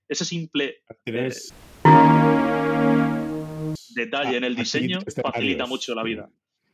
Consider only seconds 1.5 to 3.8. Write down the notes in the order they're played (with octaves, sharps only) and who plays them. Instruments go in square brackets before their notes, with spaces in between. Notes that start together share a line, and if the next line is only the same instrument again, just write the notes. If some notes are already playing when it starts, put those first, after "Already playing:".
[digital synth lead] D#3 [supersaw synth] A#3 C#4 [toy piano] E4 F#4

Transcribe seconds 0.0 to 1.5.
Ese simple eh,